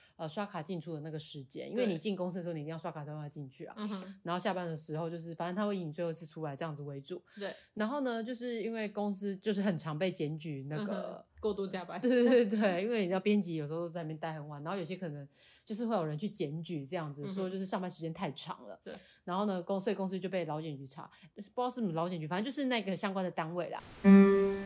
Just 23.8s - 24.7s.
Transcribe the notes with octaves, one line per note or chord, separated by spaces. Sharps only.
G3